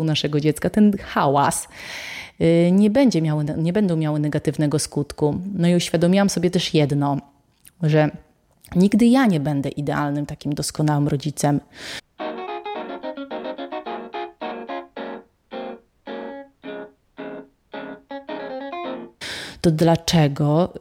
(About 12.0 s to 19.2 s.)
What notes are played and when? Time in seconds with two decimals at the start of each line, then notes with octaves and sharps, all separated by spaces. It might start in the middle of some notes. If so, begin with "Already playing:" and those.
12.20 G#2 F#3 A#3 D#4 F#4
12.38 F#4
12.48 F4 G#4
12.66 G#4
12.75 G#2 F#3 A#3 D#4 F#4
12.89 C#4 F4
13.03 C4 D#4
13.17 C#4
13.31 G#2 F#3 A#3 C4 D#4
13.45 C4 D#4
13.58 C#4 F4
13.72 D#4 F#4
13.86 G#2 F#3 A#3 F4 G#4
14.14 F4 G#4
14.42 G#2 F#3 A#3 D#4 F#4
14.69 C#4 F4
14.97 G#2 F#3 A#3 C#4
15.53 G#2 F#3 A#3 C4
16.07 G#2 F#3 A#3 C#4
16.64 F2 C#3 G#3
17.18 F2 C#3 G#3
17.74 F2 C#3 G#3 C#4
18.11 C#4
18.29 F2 C#3 G#3 D#4
18.40 C#4
18.50 C4
18.61 C#4
18.72 F4
18.84 C3 F3 A#3 C4 D#4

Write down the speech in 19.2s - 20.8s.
To dlaczego?